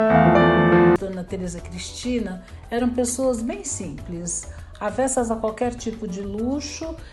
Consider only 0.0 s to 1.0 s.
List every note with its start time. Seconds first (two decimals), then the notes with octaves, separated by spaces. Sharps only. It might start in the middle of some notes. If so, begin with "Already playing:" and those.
Already playing: A3 E5
0.10 E2 F5
0.25 F3
0.35 D5
0.41 A3
0.56 F3
0.72 F3